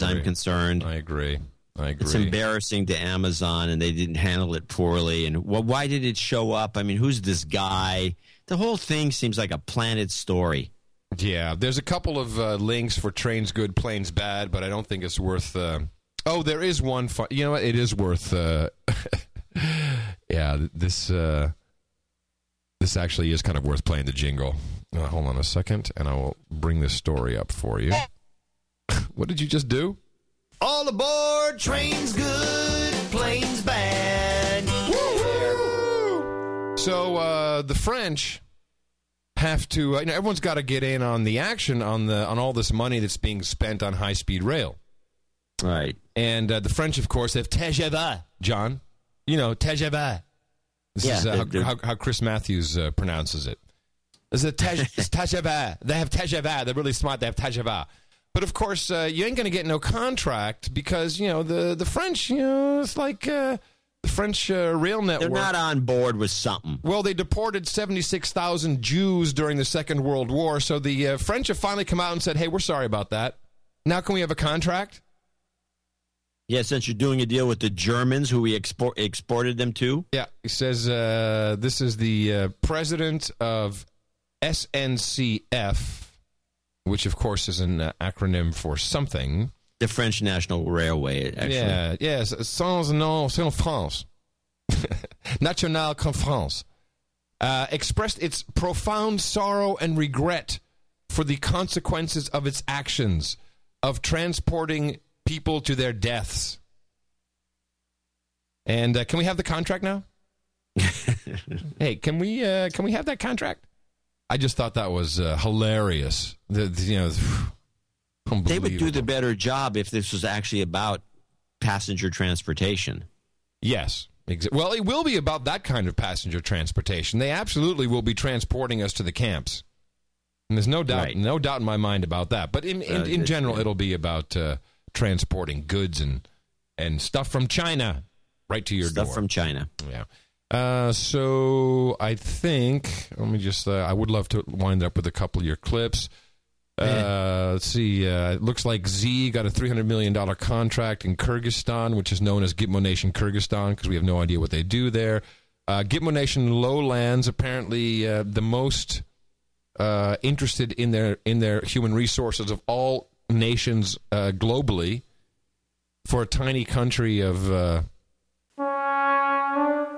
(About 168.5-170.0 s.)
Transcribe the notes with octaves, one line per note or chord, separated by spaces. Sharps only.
C#4
D4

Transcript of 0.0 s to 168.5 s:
I'm concerned. I agree. I agree. It's embarrassing to Amazon, and they didn't handle it poorly. And well, why did it show up? I mean, who's this guy? The whole thing seems like a planted story. Yeah, there's a couple of uh, links for trains good, planes bad, but I don't think it's worth. Uh, oh, there is one. Fu- you know what? It is worth. Uh, yeah, this uh, this actually is kind of worth playing the jingle. Uh, hold on a second, and I will bring this story up for you. what did you just do? All aboard, trains good, planes bad. So uh, the French have to. Uh, you know, everyone's got to get in on the action on the on all this money that's being spent on high speed rail. Right. And uh, the French, of course, have TGV, John. You know, TGV. This Yeah, is uh, how, how, how Chris Matthews uh, pronounces it. It's, a tej- it's TGV. They have TGV. They're really smart. They have TGV. But of course, uh, you ain't going to get no contract because you know the the French. You know, it's like uh, the French uh, rail network. They're not on board with something. Well, they deported 76,000 Jews during the Second World War, so the uh, French have finally come out and said, hey, we're sorry about that. Now, can we have a contract? Yeah, since you're doing a deal with the Germans, who we export, exported them to. Yeah, he says uh, this is the uh, president of SNCF, which, of course, is an uh, acronym for something. The French National Railway, actually. Yeah, yes, sans nom, sans France. National Conference. uh, expressed its profound sorrow and regret for the consequences of its actions of transporting people to their deaths. And uh, can we have the contract now? hey, can we uh, can we have that contract? I just thought that was uh, hilarious. The, the- you know, They would do the better job if this was actually about passenger transportation. Yes. Well, it will be about that kind of passenger transportation. They absolutely will be transporting us to the camps. And there's no doubt, Right. no doubt in my mind about that. But in, in, Uh, in general, it'll be about uh, transporting goods and and stuff from China right to your Stuff door. from China. Yeah. Uh, so I think let me just. Uh, I would love to wind up with a couple of your clips. Uh, let's see. Uh, it looks like Xe got a three hundred million dollar contract in Kyrgyzstan, which is known as Gitmo Nation Kyrgyzstan, because we have no idea what they do there. Uh, Gitmo Nation Lowlands apparently uh, the most uh, interested in their in their human resources of all nations uh, globally. For a tiny country of uh,